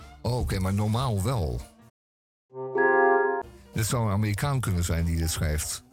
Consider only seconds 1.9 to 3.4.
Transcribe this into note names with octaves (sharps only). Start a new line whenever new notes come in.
C3
C4 F4 G4 G#4 A#5 G#6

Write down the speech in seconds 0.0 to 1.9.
Oh, oké, okay, maar normaal wel.